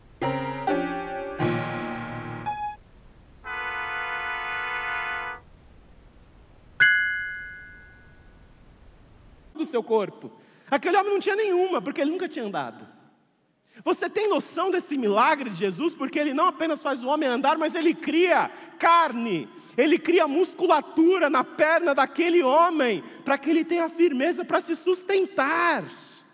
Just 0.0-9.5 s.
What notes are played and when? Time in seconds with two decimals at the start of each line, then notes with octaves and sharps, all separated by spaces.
0.22 C#3 C4 A#4
0.67 F3 C#4 D4 G4
1.39 B1 A#2 D#3 F3
2.46 G#5
3.46 A#3 B3 F4 A4 B4
6.80 F#6 G#6 C7 F#7